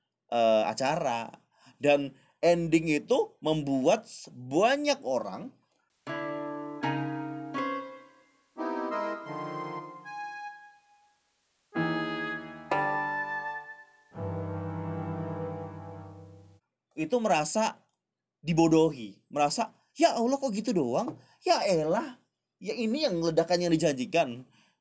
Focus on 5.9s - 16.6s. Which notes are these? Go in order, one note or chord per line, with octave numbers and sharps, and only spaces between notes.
D3 E4
C#3 D#4 A#4 G#5
C#4 B4 C5
B3 C4 D#4 E4 G4
G#3 E4 A#4 D#5 C6 E6
D3 D#3 F3 C6
G#5
D#2 E3 D#4 G#4
D3 G3 A5
G2 D#3 E3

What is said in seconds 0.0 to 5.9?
uh, acara. Dan ending itu membuat banyak orang